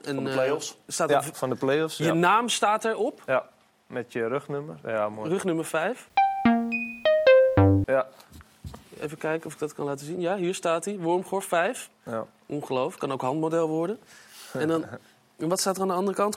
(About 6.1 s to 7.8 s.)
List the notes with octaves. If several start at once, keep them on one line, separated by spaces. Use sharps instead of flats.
G5
A#3
D#7
D#5
C5
G2